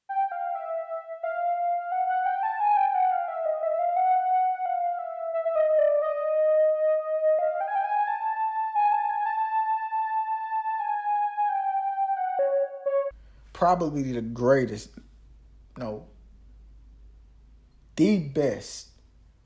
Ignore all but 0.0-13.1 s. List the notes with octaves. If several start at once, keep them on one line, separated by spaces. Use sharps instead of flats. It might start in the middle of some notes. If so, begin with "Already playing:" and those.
G5
F5
E5
F5
F#5
F#5
G5
A5
G#5
G5
F#5
F5
E5
D#5
E5
F5
F#5
F5
E5
E5
E5
D#5
D5
D#5
F5
G5
G#5
G5
G#5
G#5
A5
G#5
A5
G#5
A5
G#5
G5
F#5
C#5
C#5